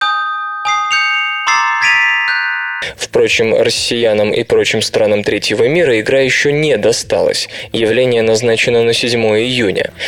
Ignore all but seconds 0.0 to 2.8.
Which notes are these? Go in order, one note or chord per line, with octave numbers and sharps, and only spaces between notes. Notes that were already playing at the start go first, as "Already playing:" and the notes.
G#5 D#6 G6
G#5 D#6 C7
G6 C#7 F7
A#5 C6 D6 E6 A6 C7
G#6 A6 B6 D7 D#7 F7
F#6 G6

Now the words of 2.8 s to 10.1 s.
Впрочем, россиянам и прочим странам третьего мира игра еще не досталась. Явление назначено на 7 июня.